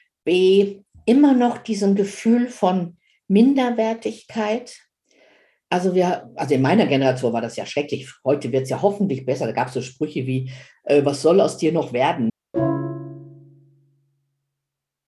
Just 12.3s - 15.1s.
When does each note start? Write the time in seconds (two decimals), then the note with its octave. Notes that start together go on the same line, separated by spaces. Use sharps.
12.54 C#3 E4 F4 C#5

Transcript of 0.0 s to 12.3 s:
B, immer noch diesem Gefühl von Minderwertigkeit. Also wir, also in meiner Generation war das ja schrecklich. Heute wird es ja hoffentlich besser. Da gab es so Sprüche wie, äh, was soll aus dir noch werden?